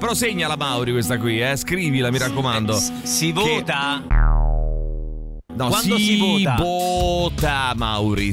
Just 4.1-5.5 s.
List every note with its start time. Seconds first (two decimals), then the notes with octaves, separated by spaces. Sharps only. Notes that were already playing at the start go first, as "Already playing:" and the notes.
4.11 D#1